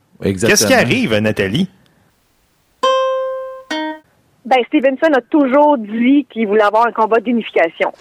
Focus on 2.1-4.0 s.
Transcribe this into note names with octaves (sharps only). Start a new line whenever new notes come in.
C5
D#4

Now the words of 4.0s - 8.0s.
Ben, Stevenson a toujours dit qu'il voulait avoir un combat d'unification.